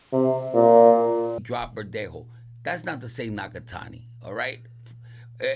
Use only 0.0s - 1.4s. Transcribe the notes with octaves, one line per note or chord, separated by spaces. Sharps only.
C3
A#2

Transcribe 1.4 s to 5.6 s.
dropped Verdejo. That's not the same Nakatani, all right? Uh,